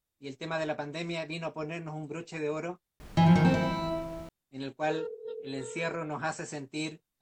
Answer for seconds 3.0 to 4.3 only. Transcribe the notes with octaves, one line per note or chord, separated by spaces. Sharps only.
E3
F3
D#3
C4
E4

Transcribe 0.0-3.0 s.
y el tema de la pandemia vino a ponernos un broche de oro